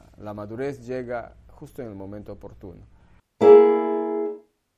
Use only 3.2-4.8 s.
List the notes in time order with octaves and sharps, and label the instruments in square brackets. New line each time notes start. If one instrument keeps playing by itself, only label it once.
[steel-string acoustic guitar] A#3 E4 G#4 D5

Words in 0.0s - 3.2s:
la madurez, llega justo en el momento oportuno.